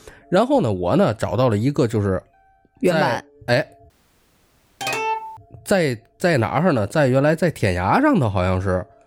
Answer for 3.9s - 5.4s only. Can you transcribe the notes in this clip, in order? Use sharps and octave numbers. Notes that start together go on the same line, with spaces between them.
G5
D#4
A4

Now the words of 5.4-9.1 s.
在在哪儿呢？在原来在天涯上头好像是